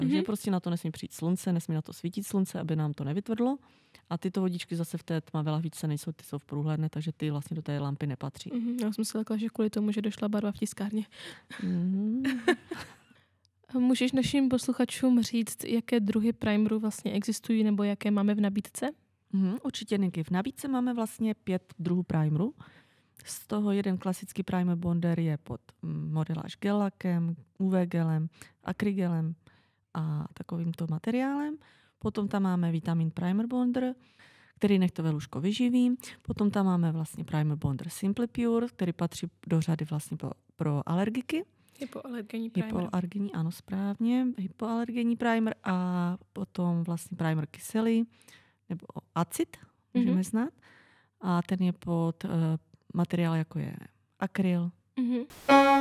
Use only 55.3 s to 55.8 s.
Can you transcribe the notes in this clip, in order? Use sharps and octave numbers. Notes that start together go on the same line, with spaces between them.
C#4